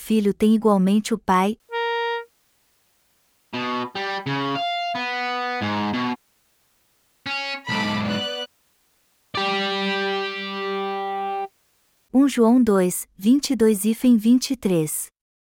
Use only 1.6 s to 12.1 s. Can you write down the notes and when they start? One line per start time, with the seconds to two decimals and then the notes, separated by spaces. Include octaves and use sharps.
1.72 A#4
3.54 B2
3.96 G3
4.27 C#3
4.55 F5
4.95 B3
5.62 G#2
5.93 B2
7.26 C#4
7.69 B1 G#2 A4 B5 D6
8.05 B3 D5 F#6
9.35 G4 D5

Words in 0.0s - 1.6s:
Filho tem igualmente o Pai.